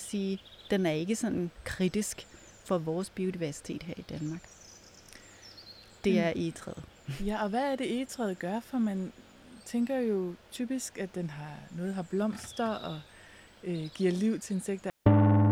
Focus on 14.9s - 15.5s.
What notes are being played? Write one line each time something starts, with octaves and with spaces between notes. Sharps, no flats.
G#2 D4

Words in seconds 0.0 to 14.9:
sige, den er ikke sådan kritisk for vores biodiversitet her i Danmark. Det er egetræet. Ja, og hvad er det egetræet gør? For man tænker jo typisk, at den har noget har blomster og øh, giver liv til insekter